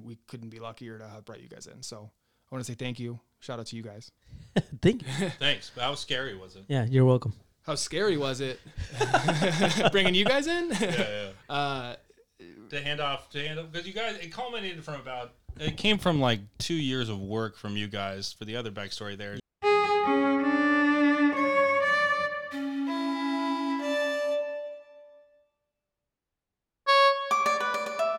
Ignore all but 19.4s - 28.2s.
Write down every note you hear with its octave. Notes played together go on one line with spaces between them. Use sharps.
G#4
C#4
D4
C#5
D5
C#4
E4
D5 A5
C#5
D6
D5
B4
D5
D5
E5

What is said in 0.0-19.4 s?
we couldn't be luckier to have brought you guys in." So I want to say thank you. Shout out to you guys. Thank you. Thanks. But how scary was it? Yeah, you're welcome. How scary was it bringing you guys in? Yeah, yeah. uh, to hand off to hand off because you guys it culminated from about it came from like two years of work from you guys for the other backstory there in